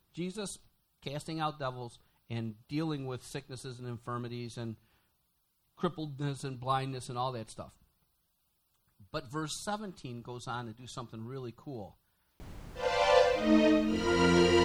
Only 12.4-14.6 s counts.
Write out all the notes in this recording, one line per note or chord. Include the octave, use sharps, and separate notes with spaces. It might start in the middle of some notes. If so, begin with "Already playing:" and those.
B4 C5 D5 F5 G5 A5
A3 D#4 D#5
F2 F3 A#4 B5 F6